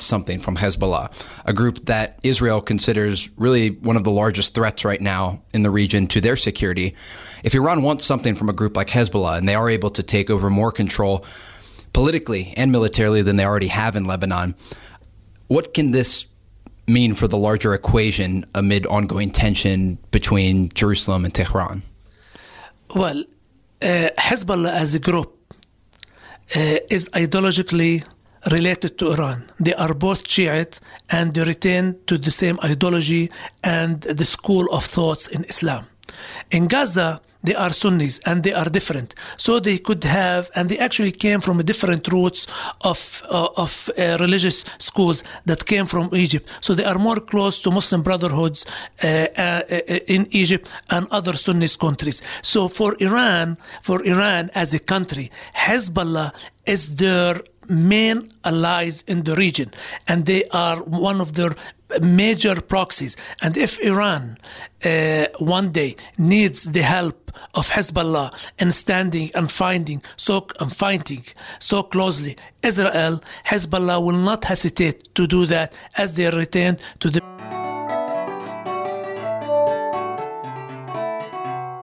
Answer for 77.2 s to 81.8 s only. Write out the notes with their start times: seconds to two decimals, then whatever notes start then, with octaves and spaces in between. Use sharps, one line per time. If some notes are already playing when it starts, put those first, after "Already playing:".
Already playing: F#3
77.38 A2
77.51 F#4
77.64 D4
77.89 B3 E5
78.08 E5
78.14 F#3
78.27 G4
78.40 A2
78.46 E4
78.65 G3 F#4
78.85 G4
78.91 A2
79.03 G4
79.16 A2
79.23 E5
79.41 D4 D5
79.67 G3 A4
79.93 A2 F#4
80.18 E3 A4
80.44 C3
80.56 G4
80.69 C3
80.88 F#4
80.94 A3 E4
81.20 E3
81.33 F#4
81.44 C3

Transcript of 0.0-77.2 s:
something from Hezbollah, a group that Israel considers really one of the largest threats right now in the region to their security. If Iran wants something from a group like Hezbollah and they are able to take over more control politically and militarily than they already have in Lebanon, what can this mean for the larger equation amid ongoing tension between Jerusalem and Tehran? Well, uh, Hezbollah as a group Uh, is ideologically related to Iran. They are both Shiite and they retain to the same ideology and the school of thoughts in Islam. In Gaza, they are Sunnis and they are different. So they could have, and they actually came from different roots of uh, of uh, religious schools that came from Egypt. So they are more close to Muslim brotherhoods uh, uh in Egypt and other Sunni countries. So for Iran, for Iran as a country, Hezbollah is their main allies in the region, and they are one of their major proxies. And if Iran uh, one day needs the help of Hezbollah in standing and finding so and fighting so closely Israel, Hezbollah will not hesitate to do that as they return to the